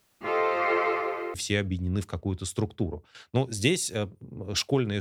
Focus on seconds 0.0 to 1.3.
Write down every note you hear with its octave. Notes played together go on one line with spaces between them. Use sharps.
F4 G4 A4 C5 D#5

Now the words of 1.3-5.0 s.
все объединены в какую-то структуру. Но здесь э, школьные